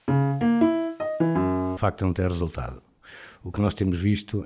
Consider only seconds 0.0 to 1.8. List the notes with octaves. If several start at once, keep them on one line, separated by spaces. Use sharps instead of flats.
C#3
A#3
E4
D#5
E3
F#2